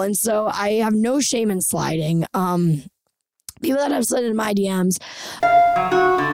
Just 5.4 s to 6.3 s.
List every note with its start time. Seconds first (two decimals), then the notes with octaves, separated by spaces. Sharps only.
5.43 F5
5.76 F#3
5.91 F#4
6.18 D3